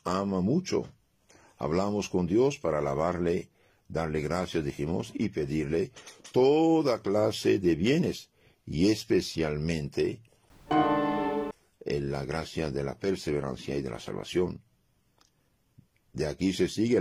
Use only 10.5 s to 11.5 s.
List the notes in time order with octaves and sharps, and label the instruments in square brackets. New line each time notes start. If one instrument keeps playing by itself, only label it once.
[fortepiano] D#3 [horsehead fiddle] G#3 A4 [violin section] D4 [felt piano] F#5 C6